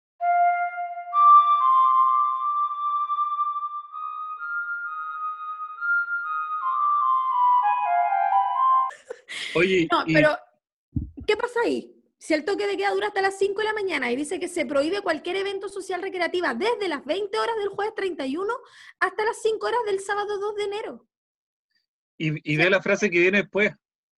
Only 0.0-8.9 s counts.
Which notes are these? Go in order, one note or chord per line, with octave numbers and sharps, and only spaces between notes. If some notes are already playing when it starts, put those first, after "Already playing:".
F5
D6
C6
D6
D#6
F6
D#6
F6
D#6
C6
D6
C6
B5
G#5
F5
G#5
G5
B5
C6